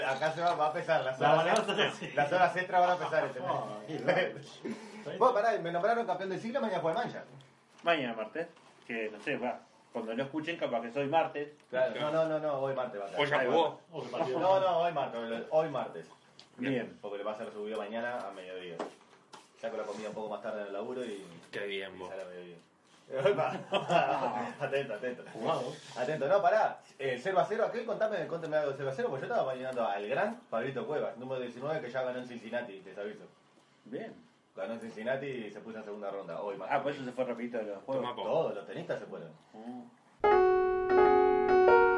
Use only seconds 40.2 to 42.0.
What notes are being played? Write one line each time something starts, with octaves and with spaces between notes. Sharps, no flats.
G#4
F#4
F#4
G#4
F#4
F#4
A#4